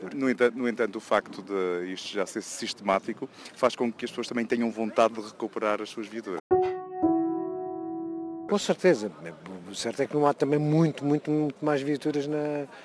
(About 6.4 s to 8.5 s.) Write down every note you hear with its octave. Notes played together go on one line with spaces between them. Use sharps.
F#4
E4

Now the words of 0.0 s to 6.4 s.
No entanto, no entanto, o facto de isto já ser sistemático faz com que as pessoas também tenham vontade de recuperar as suas viaturas.